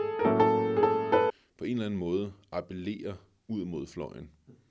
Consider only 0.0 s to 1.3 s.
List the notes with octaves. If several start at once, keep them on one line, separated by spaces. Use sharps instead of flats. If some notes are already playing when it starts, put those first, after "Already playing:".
Already playing: G#4 A4
A#4
A2 F#3 A#3 C#4 E4 A4
A4
G#4
A4
A4 B4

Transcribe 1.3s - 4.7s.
på en eller anden måde appellere ud mod fløjen.